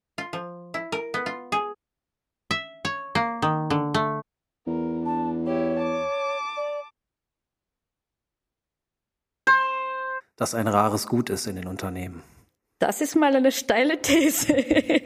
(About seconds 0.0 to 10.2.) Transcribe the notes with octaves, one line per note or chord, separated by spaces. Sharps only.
F4
F3
E4
A#4
B3
F4
G#4
E5
C#5
A#3
D#3
D3
A3
E2 A#4
D4 A5
E4 G4 C#5
A5 D6
D5
C5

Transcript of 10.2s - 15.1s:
das ein rares Gut ist in den Unternehmen. Das ist mal eine steile These.